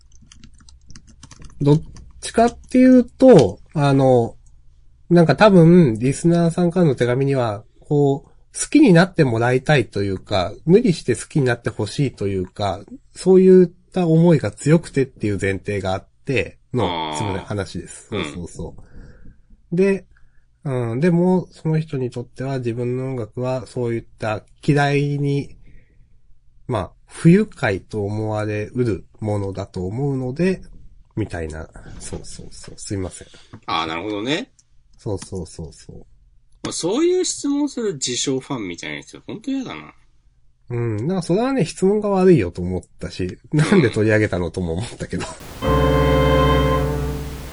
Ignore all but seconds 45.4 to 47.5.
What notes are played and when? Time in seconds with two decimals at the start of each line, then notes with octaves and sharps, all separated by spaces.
45.62 C2 D3 C#4 C5